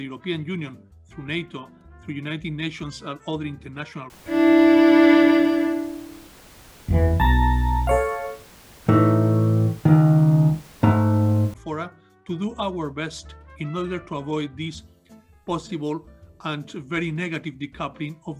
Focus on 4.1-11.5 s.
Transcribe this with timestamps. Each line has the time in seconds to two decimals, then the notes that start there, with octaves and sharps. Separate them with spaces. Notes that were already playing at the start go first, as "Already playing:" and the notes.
4.29 D4 E4
6.88 F#1 E2 E3
7.20 B1 A5 A#5
7.87 A4 C#5 F5
8.88 A2 E3 A3 D#4
9.85 C#2 D#3
10.83 G#2 A3 A#5